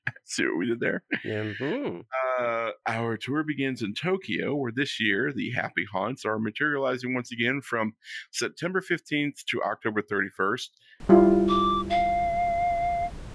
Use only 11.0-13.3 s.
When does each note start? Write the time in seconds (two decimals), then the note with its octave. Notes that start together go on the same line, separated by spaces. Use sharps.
11.09 G3 E4 F4
11.48 D6
11.90 F5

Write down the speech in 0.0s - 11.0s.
See what we did there? Yeah. mhm. Uh, our tour begins in Tokyo, where this year the Happy Haunts are materializing once again from September 15th to October 31st,